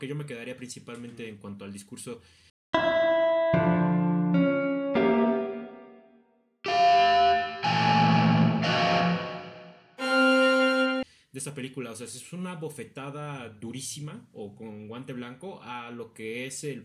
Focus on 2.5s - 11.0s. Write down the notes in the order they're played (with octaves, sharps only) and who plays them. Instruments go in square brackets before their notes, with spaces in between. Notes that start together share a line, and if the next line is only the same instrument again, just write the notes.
[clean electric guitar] E4
D3 F3 D4
C#4
A#3 B3 G4 E5
[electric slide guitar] G4 F5
A#2 E3 A3 G#5
F3 A3 F#4 B4 D#5 F5
[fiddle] C4 F6